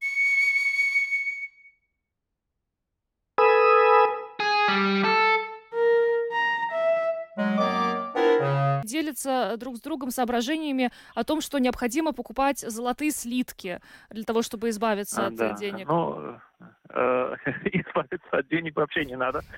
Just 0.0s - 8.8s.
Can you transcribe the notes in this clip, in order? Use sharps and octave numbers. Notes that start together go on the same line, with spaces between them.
C#7
A4 B4 G#5 B5 D#6 E6
G#4
G3
A4
A#4
A#5
E5
F#3 G#3
F#2 D#3 F#3 A#3 B3 D6
B3 C4 D4 E4 F4 A#4
C#3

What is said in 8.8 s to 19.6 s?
делятся друг с другом соображениями о том, что необходимо покупать золотые слитки для того, чтобы избавиться а, от да. денег. Ну, э, избавиться от денег вообще не надо,